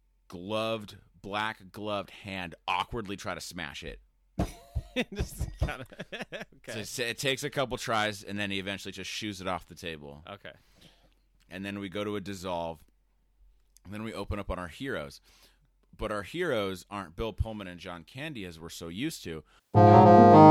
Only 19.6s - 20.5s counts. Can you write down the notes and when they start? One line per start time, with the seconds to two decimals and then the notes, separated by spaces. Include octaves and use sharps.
19.75 G#2 F3
19.92 G#2 F#3
20.03 F3
20.17 A#3
20.32 D#3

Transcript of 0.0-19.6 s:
gloved, black gloved hand awkwardly try to smash it. Just kind of. Okay. it's- it takes a couple tries, and then he eventually just shoos it off the table. Okay. and then we go to a dissolve, and then we open up on our heroes. But our heroes aren't Bill Pullman and John Candy as we're so used to.